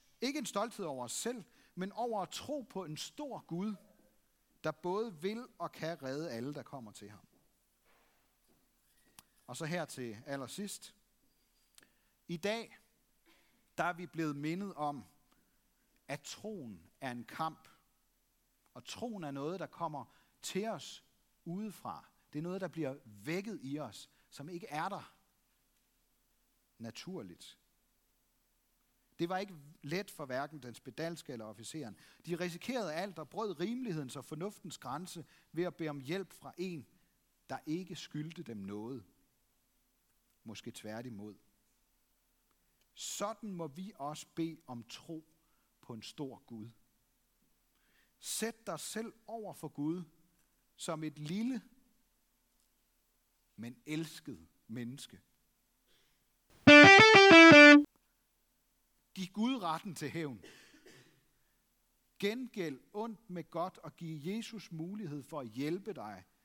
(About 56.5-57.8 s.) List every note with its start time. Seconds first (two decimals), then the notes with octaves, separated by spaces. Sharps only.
56.68 D4
56.84 G4
57.00 A4
57.15 G4
57.31 E4
57.52 D4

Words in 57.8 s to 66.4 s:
Giv Gud retten til hævn. Gengæld ondt med godt og giv Jesus mulighed for at hjælpe dig